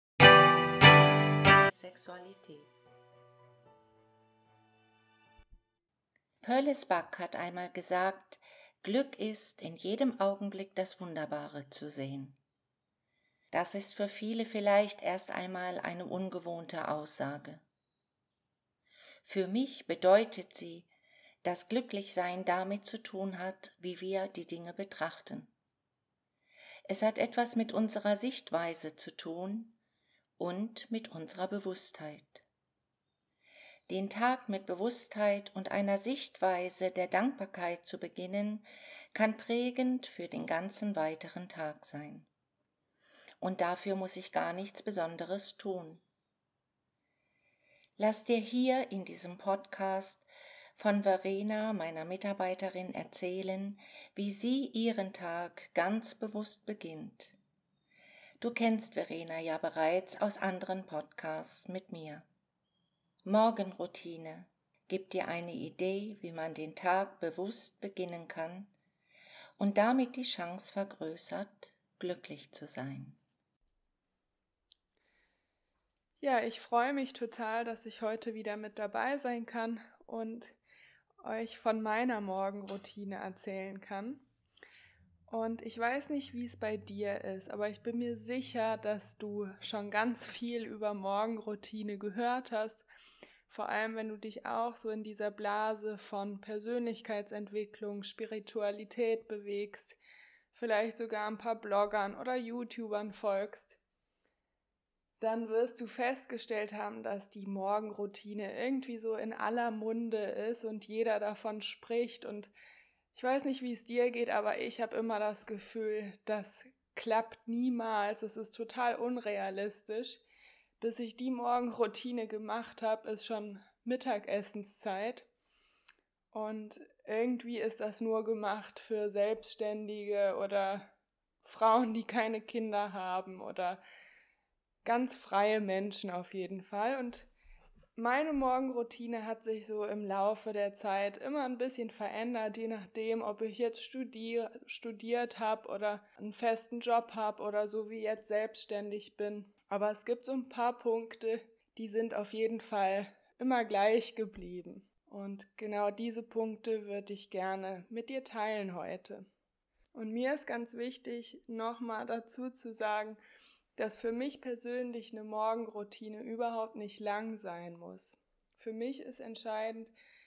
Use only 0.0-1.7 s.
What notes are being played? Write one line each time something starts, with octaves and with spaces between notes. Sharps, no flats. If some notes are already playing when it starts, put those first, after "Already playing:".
E3 B3 G4 B4 D5
D3 G3 E4 B4 D5
G3 E4 G4 D5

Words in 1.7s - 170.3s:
Sexualität. Perlis Buck hat einmal gesagt, Glück ist, in jedem Augenblick das Wunderbare zu sehen. Das ist für viele vielleicht erst einmal eine ungewohnte Aussage. Für mich bedeutet sie, dass Glücklichsein damit zu tun hat, wie wir die Dinge betrachten. Es hat etwas mit unserer Sichtweise zu tun und mit unserer Bewusstheit. Den Tag mit Bewusstheit und einer Sichtweise der Dankbarkeit zu beginnen, kann prägend für den ganzen weiteren Tag sein. Und dafür muss ich gar nichts Besonderes tun. Lass dir hier in diesem Podcast von Verena, meiner Mitarbeiterin, erzählen, wie sie ihren Tag ganz bewusst beginnt. Du kennst Verena ja bereits aus anderen Podcasts mit mir. Morgenroutine gibt dir eine Idee, wie man den Tag bewusst beginnen kann und damit die Chance vergrößert, glücklich zu sein. Ja, ich freue mich total, dass ich heute wieder mit dabei sein kann und euch von meiner Morgenroutine erzählen kann. Und ich weiß nicht, wie es bei dir ist, aber ich bin mir sicher, dass du schon ganz viel über Morgenroutine gehört hast. Vor allem, wenn du dich auch so in dieser Blase von Persönlichkeitsentwicklung, Spiritualität bewegst, vielleicht sogar ein paar Bloggern oder YouTubern folgst dann wirst du festgestellt haben, dass die Morgenroutine irgendwie so in aller Munde ist und jeder davon spricht. Und ich weiß nicht, wie es dir geht, aber ich habe immer das Gefühl, das klappt niemals. Es ist total unrealistisch. Bis ich die Morgenroutine gemacht habe, ist schon Mittagessenszeit. Und irgendwie ist das nur gemacht für Selbstständige oder Frauen, die keine Kinder haben oder ganz freie Menschen auf jeden Fall. Und meine Morgenroutine hat sich so im Laufe der Zeit immer ein bisschen verändert, je nachdem, ob ich jetzt studier studiert habe oder einen festen Job habe oder so wie jetzt selbstständig bin. Aber es gibt so ein paar Punkte, die sind auf jeden Fall immer gleich geblieben. Und genau diese Punkte würde ich gerne mit dir teilen heute. Und mir ist ganz wichtig, nochmal dazu zu sagen, dass für mich persönlich eine Morgenroutine überhaupt nicht lang sein muss. Für mich ist entscheidend,